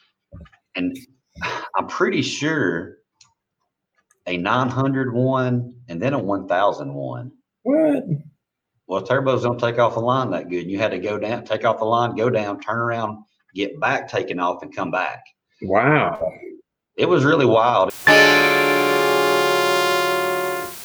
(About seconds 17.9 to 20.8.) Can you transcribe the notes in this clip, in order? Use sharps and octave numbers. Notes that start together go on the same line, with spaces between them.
D3 F#3 G#3 D4 F4 A6